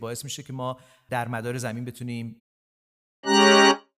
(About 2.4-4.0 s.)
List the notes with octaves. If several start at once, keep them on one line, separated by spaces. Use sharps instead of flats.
G#3 C#4 G4 A#5 F#6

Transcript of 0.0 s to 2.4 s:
باعث میشه که ما در مدار زمین بتونیم